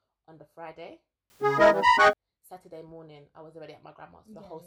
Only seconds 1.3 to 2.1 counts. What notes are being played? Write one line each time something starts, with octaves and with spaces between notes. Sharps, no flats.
C#3 G#4
G#3 E4 A#4 D#5
E3 G3
A#5 B5
G#4 D#5 G5 C#6 F#6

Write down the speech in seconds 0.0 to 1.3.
on the Friday,